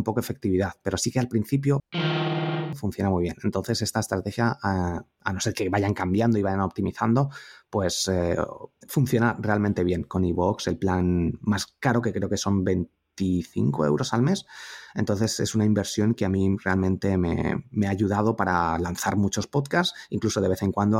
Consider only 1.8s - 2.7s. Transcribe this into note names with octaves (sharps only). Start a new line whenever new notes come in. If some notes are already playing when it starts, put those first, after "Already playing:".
D#3 F3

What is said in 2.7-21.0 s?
funciona muy bien. Entonces esta estrategia, a, no ser que vayan cambiando y vayan optimizando, pues eh, funciona realmente bien con iVoox, el plan más caro que creo que son 20 25 euros al mes. Entonces es una inversión que a mí realmente me, ha ayudado para lanzar muchos podcasts, incluso de vez en cuando